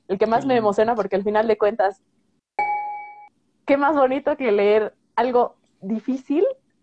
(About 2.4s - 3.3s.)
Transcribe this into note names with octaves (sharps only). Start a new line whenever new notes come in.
G#5